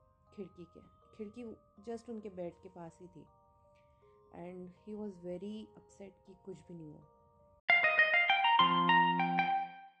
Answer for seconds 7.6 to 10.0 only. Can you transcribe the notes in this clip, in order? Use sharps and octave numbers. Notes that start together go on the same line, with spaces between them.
F5
D#5
D#5
F5
G5
A#5
F3 C4 F4 C6
A#5
G5
G5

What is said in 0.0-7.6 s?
खिड़की के खिड़की जस्ट उनके बेड के पास ही थी। And he was very upset कि कुछ भी नहीं हुआ।